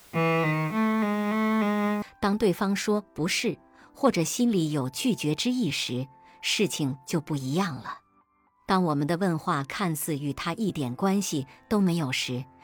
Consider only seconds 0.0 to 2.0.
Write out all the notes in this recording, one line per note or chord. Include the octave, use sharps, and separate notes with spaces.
E3
D#3
A3
G#3
A3
G#3